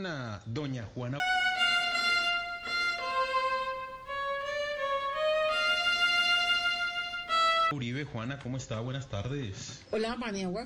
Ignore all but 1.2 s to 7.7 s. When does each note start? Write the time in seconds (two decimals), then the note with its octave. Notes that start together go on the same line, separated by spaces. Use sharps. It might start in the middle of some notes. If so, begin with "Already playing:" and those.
Already playing: F#5
1.57 F5
1.93 F5
2.65 F5
3.00 C5
4.07 C#5
4.42 D5
4.79 C#5
5.15 D#5
5.51 F5
7.29 E5